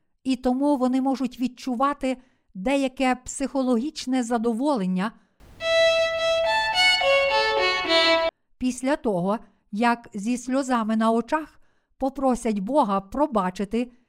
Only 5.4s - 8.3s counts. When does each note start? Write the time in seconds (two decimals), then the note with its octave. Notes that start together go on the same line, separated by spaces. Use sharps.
5.62 E5
6.18 E5
6.47 A5
6.75 F#5
7.03 C#5
7.31 A4
7.60 F#4
7.87 E4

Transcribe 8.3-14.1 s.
після того, як зі сльозами на очах попросять Бога пробачити